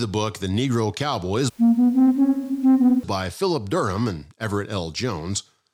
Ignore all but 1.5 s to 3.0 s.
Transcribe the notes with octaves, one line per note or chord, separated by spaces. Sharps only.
A#3
B3
C4
C#4
C4
B3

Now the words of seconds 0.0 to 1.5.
the book The Negro Cowboys